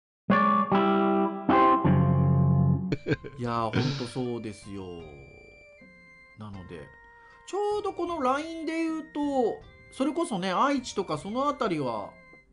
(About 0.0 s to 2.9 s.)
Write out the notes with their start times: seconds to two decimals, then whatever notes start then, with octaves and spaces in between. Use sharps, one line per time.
0.30 G#3 C#5 D5
0.72 G3 E4
1.49 C#4 E4 F#4 G4 C5
1.84 F#2 A#2 C#3 F3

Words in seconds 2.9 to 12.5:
いやー、ほんとそうですよ。なので、ちょうどこの LINE で言うと、それこそね、愛知とかその辺りは、